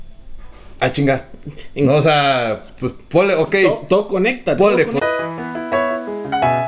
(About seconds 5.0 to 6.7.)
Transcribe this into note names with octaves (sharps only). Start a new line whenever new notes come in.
E4 B4 D#5
E3
B3
E4
B3 C#5 E5
E4
G#3
C#3
F#5
B2 E5 G#5